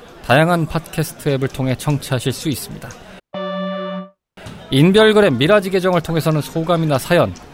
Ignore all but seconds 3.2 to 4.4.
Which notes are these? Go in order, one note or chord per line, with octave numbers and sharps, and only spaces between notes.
F#3 D5